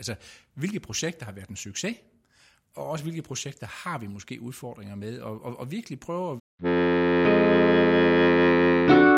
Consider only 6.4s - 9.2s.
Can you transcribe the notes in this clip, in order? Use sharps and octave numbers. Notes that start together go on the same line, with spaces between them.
F2
G#3
D4 F#4 A4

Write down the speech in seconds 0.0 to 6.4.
Altså, hvilke projekter har været en succes, og også hvilke projekter har vi måske udfordringer med, og, og, og virkelig prøve at